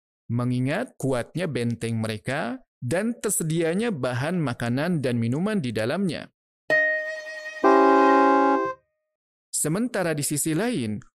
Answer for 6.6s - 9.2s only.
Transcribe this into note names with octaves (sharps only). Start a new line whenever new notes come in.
D#5
C#4 E4 G4 C5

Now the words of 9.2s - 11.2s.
Sementara di sisi lain,